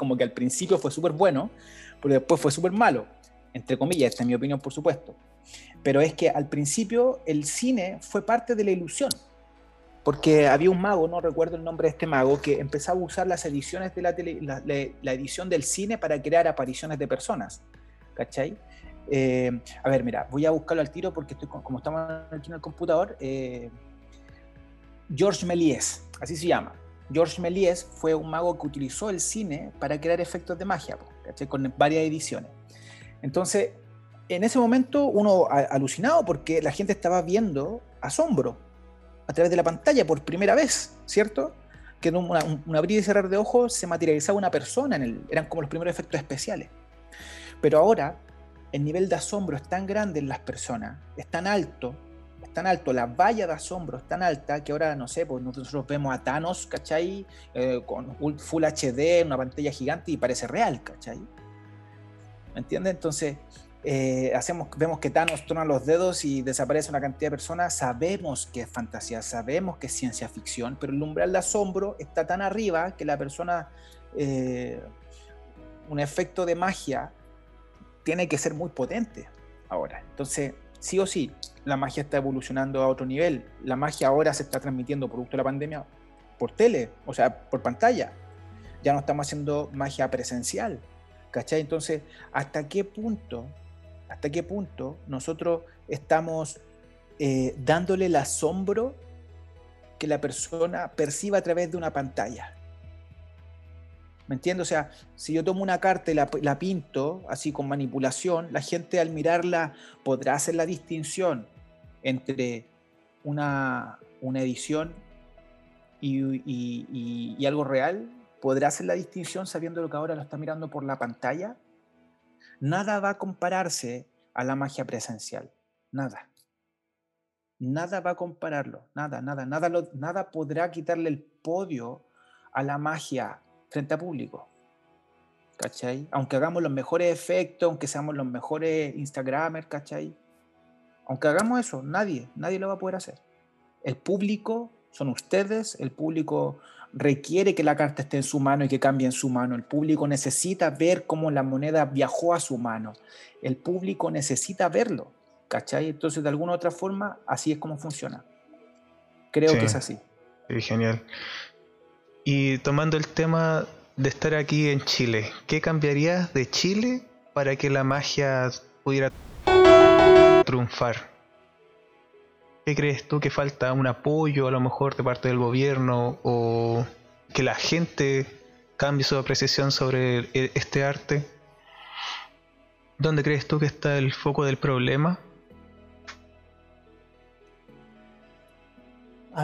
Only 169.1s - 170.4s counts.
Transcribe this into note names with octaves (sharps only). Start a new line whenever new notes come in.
F#4
E4
F#4
F#4
E4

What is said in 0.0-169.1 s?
como que al principio fue súper bueno, pero después fue súper malo, entre comillas, esta es mi opinión por supuesto. Pero es que al principio el cine fue parte de la ilusión porque había un mago, no recuerdo el nombre de este mago, que empezaba a usar las ediciones de la, tele, la, edición del cine para crear apariciones de personas. ¿Cachai? Eh, a ver, mira, voy a buscarlo al tiro porque estoy, como estamos aquí en el computador. Eh, Georges Méliès, así se llama. Georges Méliès fue un mago que utilizó el cine para crear efectos de magia, ¿cachai? Con varias ediciones. Entonces, en ese momento uno alucinado porque la gente estaba viendo asombro, a través de la pantalla por primera vez, ¿cierto? Que en un, abrir y cerrar de ojos se materializaba una persona, en el, eran como los primeros efectos especiales. Pero ahora el nivel de asombro es tan grande en las personas, es tan alto, es tan alto, la valla de asombro es tan alta que ahora, no sé, pues nosotros vemos a Thanos, ¿cachai? Eh, con Full HD, una pantalla gigante y parece real, ¿cachai? ¿Me entiendes? Entonces, eh, hacemos, vemos que Thanos toma los dedos y desaparece una cantidad de personas, sabemos que es fantasía, sabemos que es ciencia ficción, pero el umbral de asombro está tan arriba que la persona, eh, un efecto de magia, tiene que ser muy potente ahora. Entonces, sí o sí, la magia está evolucionando a otro nivel. La magia ahora se está transmitiendo, producto de la pandemia, por tele, o sea, por pantalla. Ya no estamos haciendo magia presencial. ¿Cachai? Entonces, ¿hasta qué punto hasta qué punto nosotros estamos eh, dándole el asombro que la persona perciba a través de una pantalla. ¿Me entiendes? O sea, si yo tomo una carta y la, pinto así con manipulación, la gente al mirarla podrá hacer la distinción entre una, edición y, y, algo real. ¿Podrá hacer la distinción sabiendo lo que ahora lo está mirando por la pantalla? Nada va a compararse a la magia presencial. Nada. Nada va a compararlo. Nada, nada, nada, nada podrá quitarle el podio a la magia frente a público. ¿cachai? Aunque hagamos los mejores efectos, aunque seamos los mejores Instagramers, ¿cachai? Aunque hagamos eso, nadie, nadie lo va a poder hacer. El público son ustedes, el público requiere que la carta esté en su mano y que cambie en su mano. El público necesita ver cómo la moneda viajó a su mano. El público necesita verlo, ¿cachai? Entonces, de alguna u otra forma, así es como funciona. Creo que es así. Sí, genial. Y tomando el tema de estar aquí en Chile, ¿qué cambiarías de Chile para que la magia pudiera